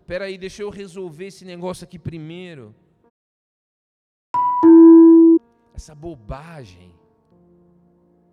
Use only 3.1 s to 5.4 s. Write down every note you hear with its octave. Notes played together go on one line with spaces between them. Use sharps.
B5
E4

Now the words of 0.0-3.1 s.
aí, deixa eu resolver esse negócio aqui primeiro.